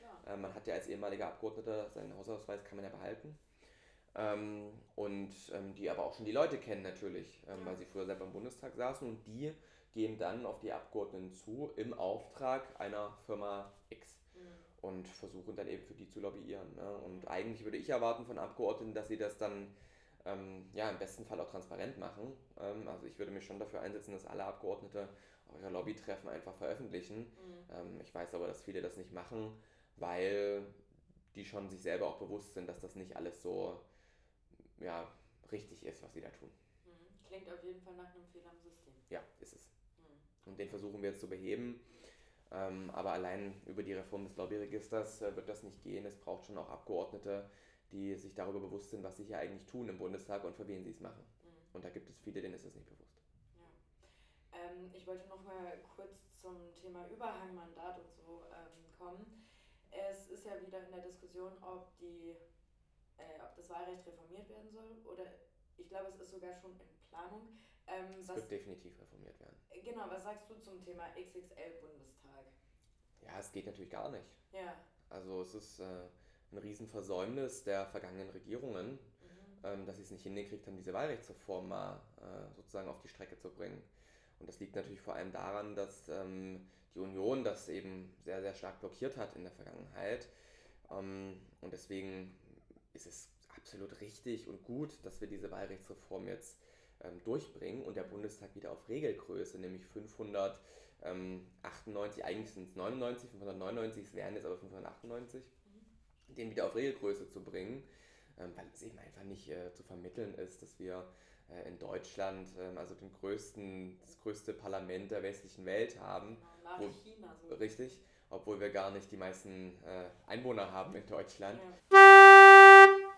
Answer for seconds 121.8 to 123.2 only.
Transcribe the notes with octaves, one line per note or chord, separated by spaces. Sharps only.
G4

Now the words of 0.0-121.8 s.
Äh, man hat ja als ehemaliger Abgeordneter seinen Hausausweis, kann man ja behalten. Ähm, und ähm, die aber auch schon die Leute kennen natürlich, ähm, ja. weil sie früher selber im Bundestag saßen und die gehen dann auf die Abgeordneten zu im Auftrag einer Firma X mhm. und versuchen dann eben für die zu lobbyieren. Ne? Und eigentlich würde ich erwarten von Abgeordneten, dass sie das dann ähm, ja, im besten Fall auch transparent machen. Ähm, also ich würde mich schon dafür einsetzen, dass alle Abgeordnete auch ihre Lobbytreffen einfach veröffentlichen. Mhm. Ähm, ich weiß aber, dass viele das nicht machen, weil die schon sich selber auch bewusst sind, dass das nicht alles so ja, richtig ist, was sie da tun. Mhm. Klingt auf jeden Fall nach einem Fehler im System. Ja, ist es. Mhm. Und den versuchen wir jetzt zu beheben. Ähm, aber allein über die Reform des Lobbyregisters äh, wird das nicht gehen. Es braucht schon auch Abgeordnete, die sich darüber bewusst sind, was sie hier eigentlich tun im Bundestag und für wen sie es machen. Mhm. Und da gibt es viele, denen ist das nicht bewusst. Ja. Ähm, ich wollte noch mal kurz zum Thema Überhangmandat und so ähm, kommen. Es ist ja wieder in der Diskussion, ob, die, äh, ob das Wahlrecht reformiert werden soll oder ich glaube, es ist sogar schon in Planung. Ähm, es wird definitiv reformiert werden. Genau, was sagst du zum Thema XXL-Bundestag? Ja, es geht natürlich gar nicht. Ja. Also es ist äh, ein Riesenversäumnis der vergangenen Regierungen, mhm. ähm, dass sie es nicht hingekriegt haben, diese Wahlrechtsreform mal äh, sozusagen auf die Strecke zu bringen. Und das liegt natürlich vor allem daran, dass ähm, die Union das eben sehr, sehr stark blockiert hat in der Vergangenheit. Ähm, und deswegen ist es absolut richtig und gut, dass wir diese Wahlrechtsreform jetzt ähm, durchbringen und der Bundestag wieder auf Regelgröße, nämlich 598, eigentlich sind es 99, 599, es wären jetzt aber 598, mhm. Den wieder auf Regelgröße zu bringen, ähm, weil es eben einfach nicht äh, zu vermitteln ist, dass wir äh, in Deutschland, ähm, also den größten, das größte Parlament der westlichen Welt haben. Nach China so. Richtig, obwohl wir gar nicht die meisten äh, Einwohner haben in Deutschland.